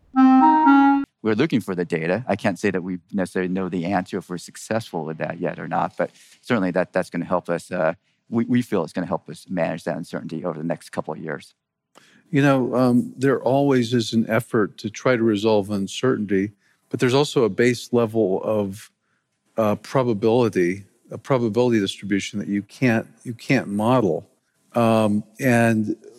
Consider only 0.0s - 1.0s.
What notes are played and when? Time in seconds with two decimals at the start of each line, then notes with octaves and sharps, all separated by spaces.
0.16 C4
0.41 D#4
0.65 C#4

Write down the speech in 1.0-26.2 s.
we're looking for the data. I can't say that we necessarily know the answer if we're successful with that yet or not, but certainly that that's going to help us. Uh, we, we feel it's going to help us manage that uncertainty over the next couple of years. You know, um, there always is an effort to try to resolve uncertainty, but there's also a base level of uh, probability, a probability distribution that you can't you can't model. Um, and